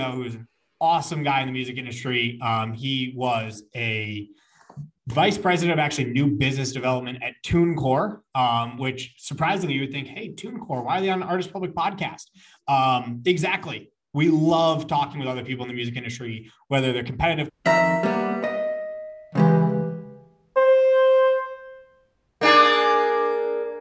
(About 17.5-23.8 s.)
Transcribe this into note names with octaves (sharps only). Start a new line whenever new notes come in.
F2 D#3 E5 A#5
G3 A#3 B3
D#5
C#3 E3 G#3 G4
C5
A#3 D4 G#4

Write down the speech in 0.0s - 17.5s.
who was an awesome guy in the music industry. Um, he was a vice president of actually new business development at TuneCore, um, which surprisingly you would think, hey, TuneCore, why are they on an Artist Republik podcast? Um, exactly. We love talking with other people in the music industry, whether they're competitive